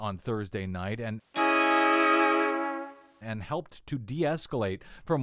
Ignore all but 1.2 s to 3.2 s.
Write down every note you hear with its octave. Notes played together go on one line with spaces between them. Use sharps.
C#4 E4 G#4 D#5